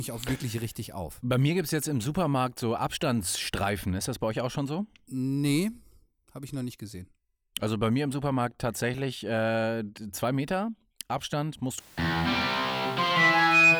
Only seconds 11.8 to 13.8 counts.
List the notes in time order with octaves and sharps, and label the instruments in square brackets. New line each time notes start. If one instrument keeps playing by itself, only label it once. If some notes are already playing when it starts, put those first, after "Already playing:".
[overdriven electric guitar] E2
C3 G3
[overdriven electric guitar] F3 [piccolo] C6
[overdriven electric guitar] E3 [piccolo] B6
[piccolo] G#5
D#7